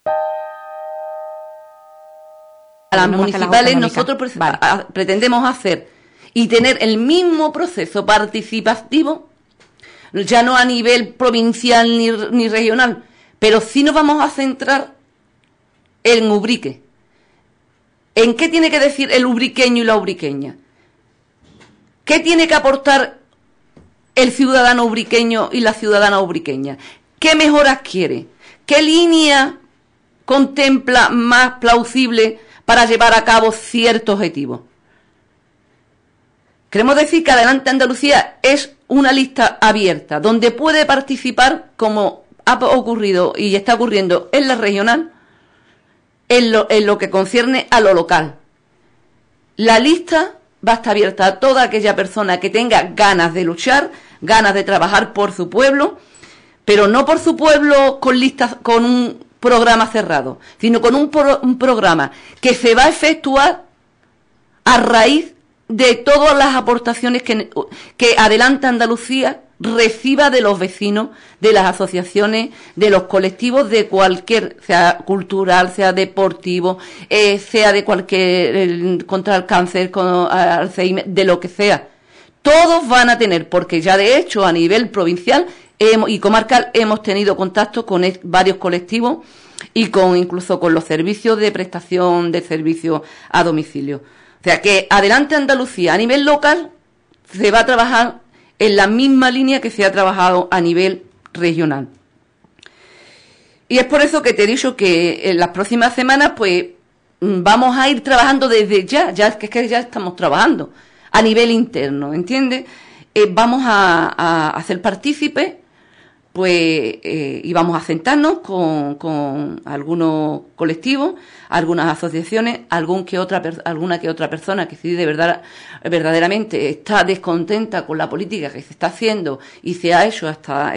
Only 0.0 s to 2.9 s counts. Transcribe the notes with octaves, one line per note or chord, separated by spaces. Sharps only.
D#5 G5 A5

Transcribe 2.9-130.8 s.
A las municipales nosotros pretendemos hacer y tener el mismo proceso participativo, ya no a nivel provincial ni, ni regional, pero sí nos vamos a centrar en Ubrique. ¿En qué tiene que decir el ubriqueño y la ubriqueña? ¿Qué tiene que aportar el ciudadano ubriqueño y la ciudadana ubriqueña? ¿Qué mejoras quiere? ¿Qué línea contempla más plausible para llevar a cabo cierto objetivo? Queremos decir que Adelante Andalucía es una lista abierta, donde puede participar, como ha ocurrido y está ocurriendo en la regional, en lo, en lo que concierne a lo local. La lista va a estar abierta a toda aquella persona que tenga ganas de luchar, ganas de trabajar por su pueblo, pero no por su pueblo con listas, con un programa cerrado, sino con un, programa que se va a efectuar a raíz de todas las aportaciones que, que Adelanta Andalucía reciba de los vecinos, de las asociaciones, de los colectivos de cualquier, sea cultural, sea deportivo, eh, sea de cualquier, contra el cáncer, con de lo que sea. Todos van a tener, porque ya de hecho a nivel provincial y comarcal hemos tenido contacto con varios colectivos y con incluso con los servicios de prestación de servicios a domicilio. O sea que adelante Andalucía a nivel local se va a trabajar en la misma línea que se ha trabajado a nivel regional. Y es por eso que te he dicho que en las próximas semanas pues mm, vamos a ir trabajando desde ya, ya es que ya estamos trabajando a nivel interno, ¿entiendes? eh, vamos a, hacer partícipes, pues eh, íbamos a sentarnos con, con, algunos colectivos, algunas asociaciones, algún que otra, alguna que otra persona que sí de verdad, verdaderamente está descontenta con la política que se está haciendo y se ha hecho hasta